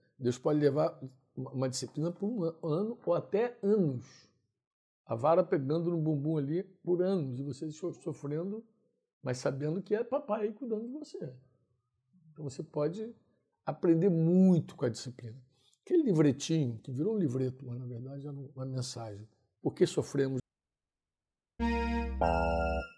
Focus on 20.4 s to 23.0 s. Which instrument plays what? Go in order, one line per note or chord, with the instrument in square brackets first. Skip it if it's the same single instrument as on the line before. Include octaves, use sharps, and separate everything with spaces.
[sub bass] C2 [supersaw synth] A#3 A#5 D#7
[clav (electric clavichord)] E2 G5 A#5 [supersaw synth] F6 E7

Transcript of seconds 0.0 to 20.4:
Deus pode levar uma disciplina por um ano ou até anos. A vara pegando no bumbum ali por anos e você sofrendo, mas sabendo que é papai cuidando de você. Então você pode aprender muito com a disciplina. Aquele livretinho, que virou um livreto, mas na verdade era uma mensagem. Por que sofremos?